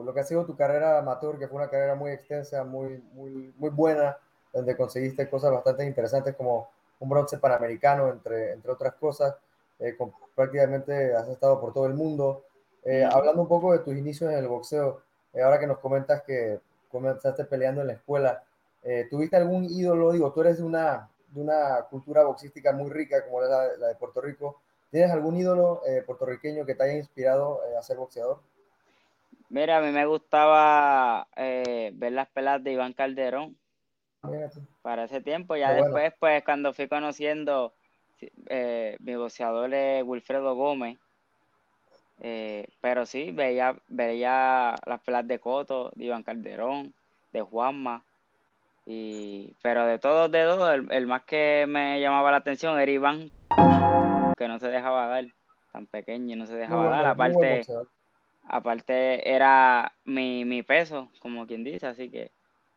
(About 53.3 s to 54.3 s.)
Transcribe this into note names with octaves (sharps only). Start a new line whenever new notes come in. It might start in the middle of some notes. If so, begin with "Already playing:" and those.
A#5
G2 F3 C4 G#5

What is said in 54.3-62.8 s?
que no se dejaba dar, tan pequeño, no se dejaba dar. Aparte, aparte era mi, mi peso, como quien dice, así que